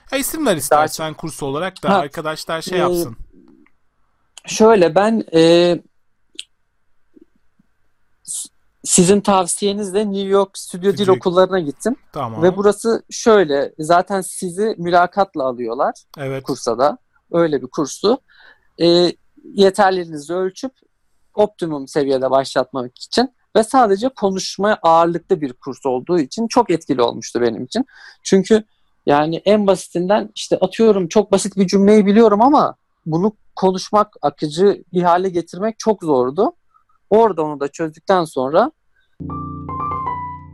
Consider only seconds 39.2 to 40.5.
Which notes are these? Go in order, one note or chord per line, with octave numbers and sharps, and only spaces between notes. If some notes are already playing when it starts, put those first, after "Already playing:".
Already playing: F2 D3 F3
D6
C6
D6
C6
B5